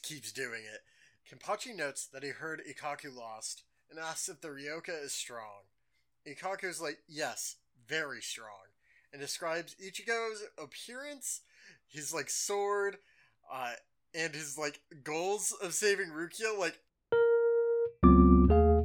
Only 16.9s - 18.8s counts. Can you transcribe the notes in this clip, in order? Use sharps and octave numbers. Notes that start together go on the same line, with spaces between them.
A#4
C#2 F#3 B3 C4 F4 D6
D#2 A3 G#4 F5